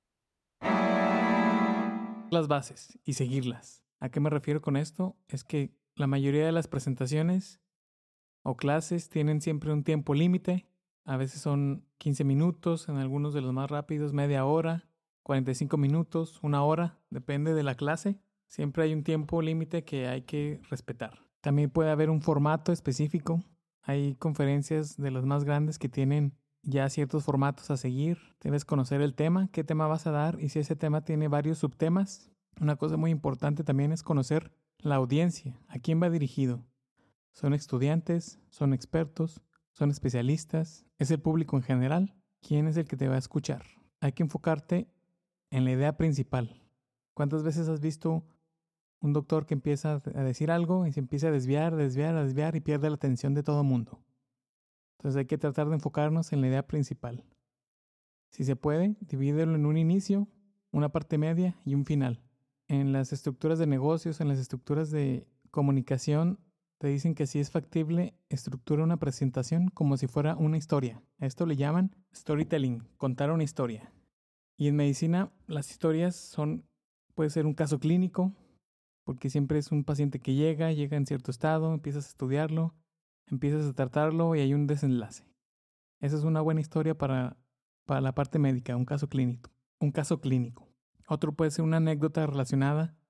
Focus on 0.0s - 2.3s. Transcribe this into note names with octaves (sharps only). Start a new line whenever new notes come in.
F#3 G3 A3 A#3 E4 G#4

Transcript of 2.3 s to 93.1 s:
las bases y seguirlas. ¿A qué me refiero con esto? Es que la mayoría de las presentaciones o clases tienen siempre un tiempo límite. A veces son 15 minutos, en algunos de los más rápidos media hora, 45 minutos, una hora, depende de la clase. Siempre hay un tiempo límite que hay que respetar. También puede haber un formato específico. Hay conferencias de las más grandes que tienen ya ciertos formatos a seguir. Debes conocer el tema, qué tema vas a dar y si ese tema tiene varios subtemas. Una cosa muy importante también es conocer la audiencia, a quién va dirigido. ¿Son estudiantes? ¿Son expertos? ¿Son especialistas? ¿Es el público en general? ¿Quién es el que te va a escuchar? Hay que enfocarte en la idea principal. ¿Cuántas veces has visto un doctor que empieza a decir algo y se empieza a desviar, desviar, a desviar y pierde la atención de todo el mundo? Entonces hay que tratar de enfocarnos en la idea principal. Si se puede, divídelo en un inicio, una parte media y un final. En las estructuras de negocios, en las estructuras de comunicación, te dicen que si es factible, estructura una presentación como si fuera una historia. A esto le llaman storytelling, contar una historia. Y en medicina, las historias son, puede ser un caso clínico, porque siempre es un paciente que llega, llega en cierto estado, empiezas a estudiarlo, empiezas a tratarlo y hay un desenlace. Esa es una buena historia para, para la parte médica, un caso clínico. Un caso clínico. Otro puede ser una anécdota relacionada